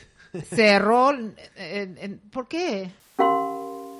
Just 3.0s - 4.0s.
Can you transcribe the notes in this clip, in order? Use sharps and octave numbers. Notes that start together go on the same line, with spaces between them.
C#4 G4 A#4 F5 B5 C6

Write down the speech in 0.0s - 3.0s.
Cerró, eh, ¿por qué?